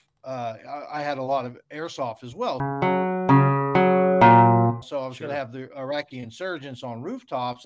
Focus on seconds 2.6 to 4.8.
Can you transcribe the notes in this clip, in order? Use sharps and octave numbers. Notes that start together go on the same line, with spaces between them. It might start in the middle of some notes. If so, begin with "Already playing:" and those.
Already playing: C#3
F#3
C#3
F#3
A#2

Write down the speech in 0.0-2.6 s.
uh, I, I had a lot of airsoft as well.